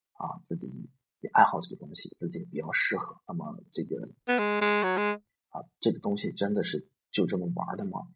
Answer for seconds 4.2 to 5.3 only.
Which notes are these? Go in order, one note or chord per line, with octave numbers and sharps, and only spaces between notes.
B3
G#3
G#3
F#3
G#3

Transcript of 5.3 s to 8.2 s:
啊，这个东西真的是就这么玩的吗？